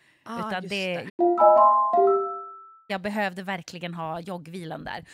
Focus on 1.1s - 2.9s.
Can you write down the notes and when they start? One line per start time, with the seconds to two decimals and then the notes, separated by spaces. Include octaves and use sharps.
1.19 F4 F5
1.38 D#5 G#5 B5 E6
1.56 E5 G#5 C6
1.93 G4 F5
2.07 E6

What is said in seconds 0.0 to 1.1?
Ah, Utan det, det.